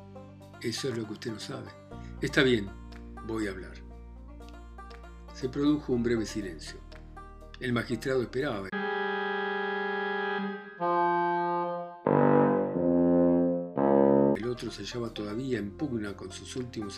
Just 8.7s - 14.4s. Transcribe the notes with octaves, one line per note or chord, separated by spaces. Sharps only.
G3 G#4
F3
G1
F2
C#2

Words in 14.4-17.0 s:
el otro se hallaba todavía en pugna con sus últimos